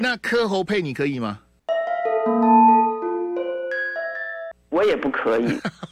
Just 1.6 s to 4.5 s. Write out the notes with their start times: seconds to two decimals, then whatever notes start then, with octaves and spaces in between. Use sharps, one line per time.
1.69 E5
1.87 F5
2.05 A4
2.26 A#3
2.43 A5
2.68 A4
3.02 F4
3.37 C5
3.71 G#6
3.96 E5
4.15 A6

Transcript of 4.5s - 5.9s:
我也不可以，